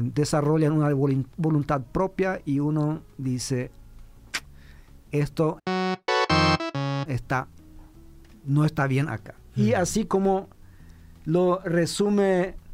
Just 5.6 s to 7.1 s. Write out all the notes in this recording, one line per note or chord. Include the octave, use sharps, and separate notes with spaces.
F#3
F#4 A4 B4 C#5
F2 D#3 G5 C6 C#6 E6
E4
C#3